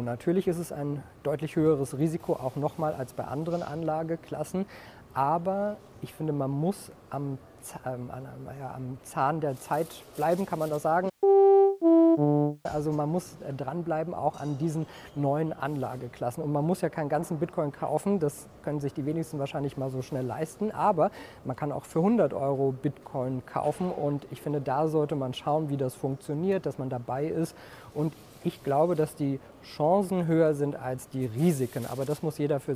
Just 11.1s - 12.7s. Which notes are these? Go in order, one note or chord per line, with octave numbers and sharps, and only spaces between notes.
G4
E4
D3